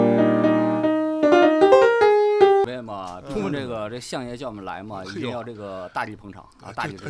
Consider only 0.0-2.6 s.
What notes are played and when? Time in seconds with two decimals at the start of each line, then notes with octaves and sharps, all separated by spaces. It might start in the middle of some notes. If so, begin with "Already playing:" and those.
Already playing: A#2 G3 A#3 D4
0.18 D#4
0.44 D#4
0.83 D#4
1.23 D4
1.32 F4
1.42 D#4
1.61 G4
1.72 C5
1.81 A#4
2.01 G#4
2.41 G4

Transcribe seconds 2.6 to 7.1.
备嘛，充分这个这相爷叫我们来嘛，一定要这个大力捧场啊，大力支持。